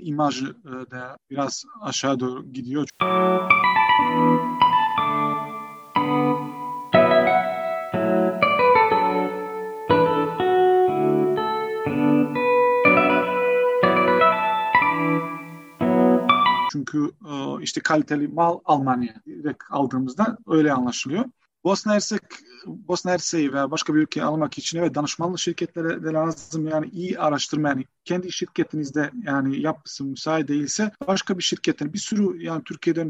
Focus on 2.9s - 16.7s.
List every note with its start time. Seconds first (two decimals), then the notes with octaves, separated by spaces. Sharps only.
3.01 F#3 A3 E4 D6
3.50 D6
3.64 B5
3.76 A5
3.89 B5
3.99 E3 B3 D4
4.62 B5
4.73 A5
4.98 D3 A3 D4 D6
5.96 D3 B3 D4 B5
6.94 F#3 B3 E4 E5
7.11 E5
7.27 F#5
7.43 E5
7.94 F#3 A3 E4
8.43 D5
8.59 B4
8.75 A4
8.91 F#3 D4 A4
9.90 E3 D4 B4
10.06 A4
10.40 F#4
10.88 D3 A3 E4
11.37 A4
11.86 D3 B3 D4
12.35 B4
12.85 F#3 B3 D4 D5
12.97 E5
13.10 B4
13.22 B4
13.83 F#3 B3 E4 D5
13.96 D5
14.08 B4
14.21 E5
14.32 A5
14.75 B5
14.81 E3 D4 D6
15.81 F#3 B3 E4
16.29 D6
16.46 B5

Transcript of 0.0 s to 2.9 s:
imajı e, da biraz aşağı doğru gidiyor.